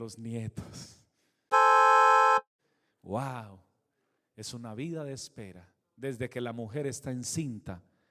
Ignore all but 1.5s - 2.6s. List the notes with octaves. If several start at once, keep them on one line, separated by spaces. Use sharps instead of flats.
A4 C5 G#5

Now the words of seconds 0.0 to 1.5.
los nietos.